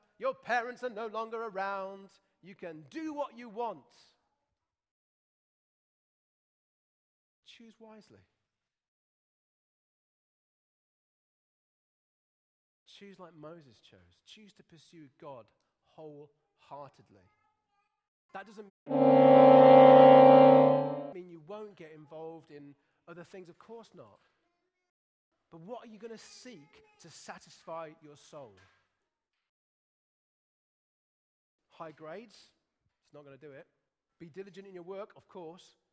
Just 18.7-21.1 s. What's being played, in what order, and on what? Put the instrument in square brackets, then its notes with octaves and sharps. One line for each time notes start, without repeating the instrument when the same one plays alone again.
[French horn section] D3 A#3 C4 C#4